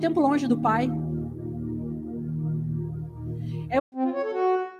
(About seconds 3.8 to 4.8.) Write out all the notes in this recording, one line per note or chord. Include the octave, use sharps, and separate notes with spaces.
C4
F4
C#5
A4
F#4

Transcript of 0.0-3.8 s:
tempo longe do pai? É